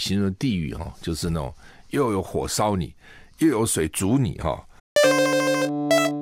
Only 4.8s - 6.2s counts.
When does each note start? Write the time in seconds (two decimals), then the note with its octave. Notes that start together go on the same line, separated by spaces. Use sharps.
4.96 D5
5.04 D3 C5
5.91 E5